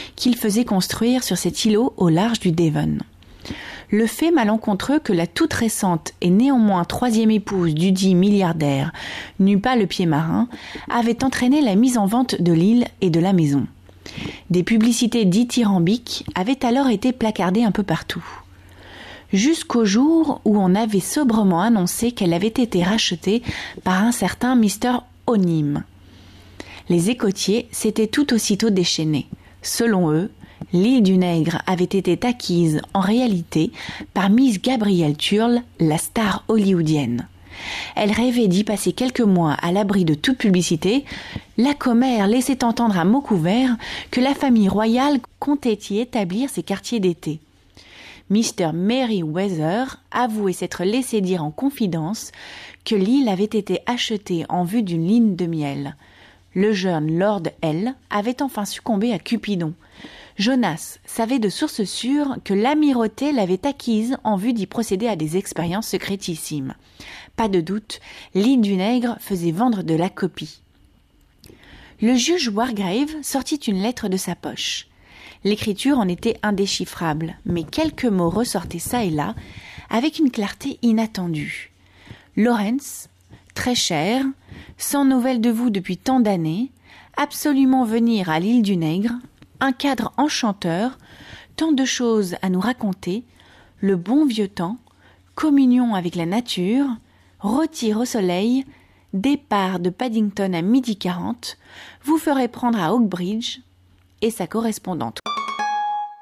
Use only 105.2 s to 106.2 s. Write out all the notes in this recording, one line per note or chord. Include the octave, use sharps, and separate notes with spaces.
D6
C#6
C#6
G#5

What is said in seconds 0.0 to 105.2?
qu'il faisait construire sur cet îlot au large du Devon. Le fait malencontreux que la toute récente et néanmoins troisième épouse du dit milliardaire n'eût pas le pied marin avait entraîné la mise en vente de l'île et de la maison. Des publicités dithyrambiques avaient alors été placardées un peu partout jusqu'au jour où on avait sobrement annoncé qu'elle avait été rachetée par un certain Mr. Onim. Les écotiers s'étaient tout aussitôt déchaînés. Selon eux, l'île du Nègre avait été acquise en réalité par Miss Gabrielle Turle, la star hollywoodienne. Elle rêvait d'y passer quelques mois à l'abri de toute publicité. La commère laissait entendre à mots couverts que la famille royale comptait y établir ses quartiers d'été. Mr. Weather avouait s'être laissé dire en confidence que l'île avait été achetée en vue d'une ligne de miel. Le jeune Lord L avait enfin succombé à Cupidon. Jonas savait de source sûre que l'amirauté l'avait acquise en vue d'y procéder à des expériences secrétissimes. Pas de doute, l'île du Nègre faisait vendre de la copie. Le juge Wargrave sortit une lettre de sa poche. L'écriture en était indéchiffrable, mais quelques mots ressortaient çà et là, avec une clarté inattendue. Lawrence, très cher, sans nouvelles de vous depuis tant d'années, absolument venir à l'île du Nègre, un cadre enchanteur, tant de choses à nous raconter, le bon vieux temps, communion avec la nature, retire au soleil, départ de Paddington à midi quarante, vous ferez prendre à Oakbridge, et sa correspondante